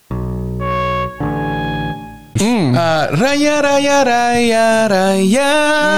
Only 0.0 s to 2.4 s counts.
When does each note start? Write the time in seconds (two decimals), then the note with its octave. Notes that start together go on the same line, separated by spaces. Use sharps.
0.11 B1
0.61 C#5
1.20 A1 D3 G#5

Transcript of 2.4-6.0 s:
Uh, raya raya raya raya.